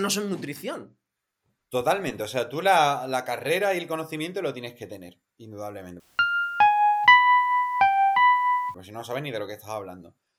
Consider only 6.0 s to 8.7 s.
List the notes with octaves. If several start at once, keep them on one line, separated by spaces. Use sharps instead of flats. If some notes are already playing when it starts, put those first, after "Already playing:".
F6
G#5
B5
G5
B5